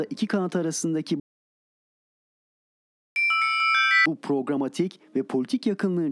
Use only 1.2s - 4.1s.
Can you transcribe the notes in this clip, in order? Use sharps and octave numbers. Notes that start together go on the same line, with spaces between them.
D7
E6
C#7
E6
G6
B6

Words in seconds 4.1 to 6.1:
bu programatik ve politik yakınlığın